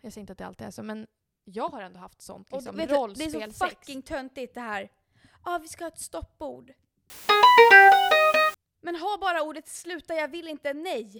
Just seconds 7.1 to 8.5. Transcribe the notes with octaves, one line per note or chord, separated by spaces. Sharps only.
G#4
B5
A#4
G4
F#5
D#5
D#5